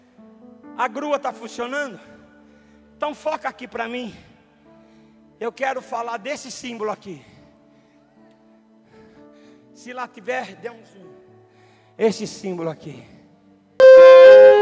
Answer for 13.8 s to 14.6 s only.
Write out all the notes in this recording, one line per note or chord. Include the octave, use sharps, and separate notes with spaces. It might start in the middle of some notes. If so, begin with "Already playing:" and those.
Already playing: C5
F4
G#4